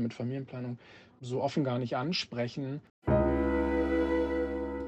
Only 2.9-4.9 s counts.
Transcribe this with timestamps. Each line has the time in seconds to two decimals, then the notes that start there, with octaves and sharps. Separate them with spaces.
3.07 C#2 E4 B4 D#5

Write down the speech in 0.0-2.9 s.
mit Familienplanung so offen gar nicht ansprechen